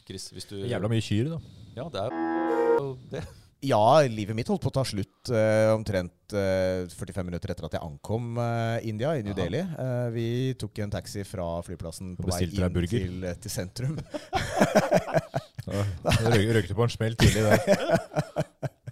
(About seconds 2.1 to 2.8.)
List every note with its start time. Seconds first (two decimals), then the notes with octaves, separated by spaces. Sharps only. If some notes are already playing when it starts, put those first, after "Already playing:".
Already playing: E2
2.34 F3
2.49 A#4